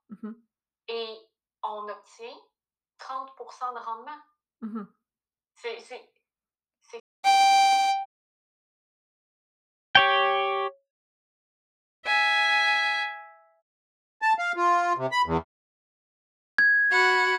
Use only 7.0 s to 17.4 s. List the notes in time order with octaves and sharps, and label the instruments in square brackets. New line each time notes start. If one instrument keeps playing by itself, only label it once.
[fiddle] G5
[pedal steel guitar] G4 C#5 G5
[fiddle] E5 G#5
[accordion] A5
F5
F4
C3
B5
E2
[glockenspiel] G#6
[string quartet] F#4 F#5 B5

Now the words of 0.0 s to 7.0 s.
mm-hmm. Et on obtient 30% de rendement. Mm-hmm. C'est